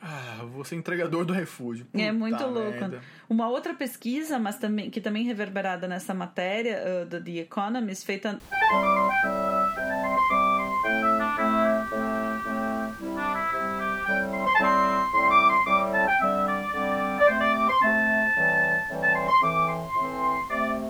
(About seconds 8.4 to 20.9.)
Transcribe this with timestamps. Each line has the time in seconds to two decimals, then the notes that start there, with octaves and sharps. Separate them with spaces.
8.52 G5
8.61 A5
8.69 A2 G3 C4 C6
8.82 D6
8.96 C6
9.10 G5
9.23 A2 G3 C4 E5
9.50 E5
9.76 C3 G3 C4 G5
9.90 A5
10.04 C6
10.17 C6
10.30 C3 G3 C4 D6
10.58 C6
10.84 A2 A3 C4 G5
11.02 E5
11.20 D4
11.37 A2 A3 C4 E4
11.65 G4
11.92 A2 A3 C4
12.45 A2 A3 C4
12.98 C3 G3 C4 E4
13.17 D4
13.34 E4
13.52 C3 G3 C4 E4
13.79 G4
14.05 A2 G3 C4 G5
14.32 C6
14.46 C6
14.55 A5
14.59 A2 G3 C4 C6
15.13 A2 G3 C4 C6
15.31 D6
15.49 C6
15.66 A2 G3 C4 D6
15.94 A5
16.08 G5
16.20 D3 G3 C4 E5
16.47 D5
16.74 D3 G3 C4
17.20 D5
17.28 C3 A3 C4 C5
17.41 D5
17.55 D6
17.68 C6
17.81 C3 A3 C4 A5
18.35 A2 E3 G3 C4
18.89 A2 E3 G3 C4
19.02 A5
19.15 C6
19.29 C6
19.42 A2 E3 C4 D6
19.69 C6
19.96 A2 E3 C4
20.50 C3 A3 C4 D5